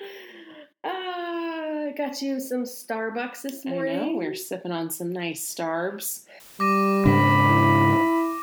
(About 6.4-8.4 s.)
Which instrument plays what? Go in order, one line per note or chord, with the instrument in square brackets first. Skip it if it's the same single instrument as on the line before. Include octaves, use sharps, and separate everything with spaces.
[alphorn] G3 [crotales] D6 A#6 D#7
[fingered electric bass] G#2 C#3 D4 [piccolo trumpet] B5
[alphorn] E4